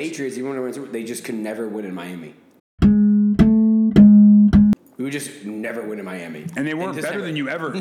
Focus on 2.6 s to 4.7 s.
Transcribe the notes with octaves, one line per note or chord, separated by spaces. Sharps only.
G#3
A3
G#3
G#3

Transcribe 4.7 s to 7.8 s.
We would just never win in Miami. And they weren't better than you ever.